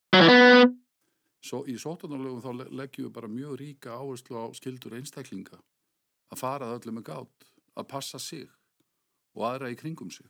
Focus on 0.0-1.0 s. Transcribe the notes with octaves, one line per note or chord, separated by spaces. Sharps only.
F#3
E3
B3